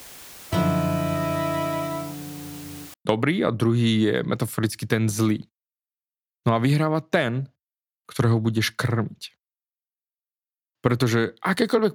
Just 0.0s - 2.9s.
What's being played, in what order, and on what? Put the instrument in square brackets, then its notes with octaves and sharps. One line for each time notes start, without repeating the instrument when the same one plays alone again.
[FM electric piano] F#2 [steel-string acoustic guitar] D3 F3 [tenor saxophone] E4 [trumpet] D#5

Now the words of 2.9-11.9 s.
dobrý a druhý je metaforicky ten zlý. No a vyhráva ten, ktorého budeš krmiť. Pretože akékoľvek